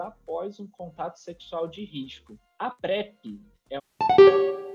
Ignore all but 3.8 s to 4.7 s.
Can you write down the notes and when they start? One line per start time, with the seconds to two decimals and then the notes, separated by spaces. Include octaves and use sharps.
4.01 A5
4.09 F#5
4.18 G4
4.27 C#5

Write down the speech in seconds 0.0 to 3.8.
após um contato sexual de risco. A PrEP é